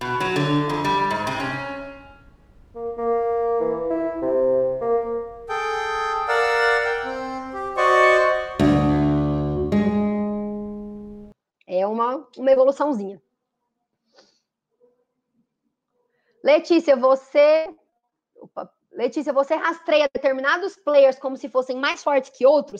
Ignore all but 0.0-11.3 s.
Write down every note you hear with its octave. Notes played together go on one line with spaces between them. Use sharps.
B2
F#3
D3
F2
G3
G#2
C3
C#4
A#3
A#3
E3
E4
C3
A#3
G#4 A4 G5
A#4 D5 F5 F#5 E6
G5
C4
G4
F#4 C5 D5 D#5 C#6
D2
G#3